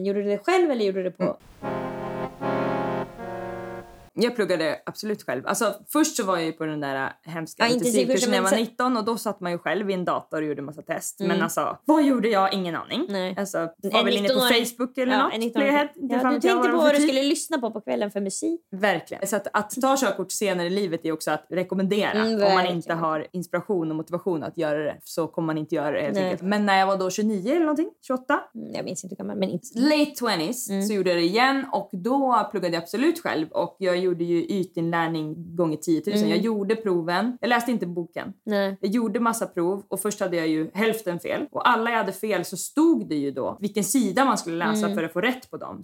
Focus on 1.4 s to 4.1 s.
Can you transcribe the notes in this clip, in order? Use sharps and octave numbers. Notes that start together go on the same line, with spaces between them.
C3 F3 G#3 C#4
C4
C4
C4
C3 F3 G#3 C#4
A#2 F#3 A#3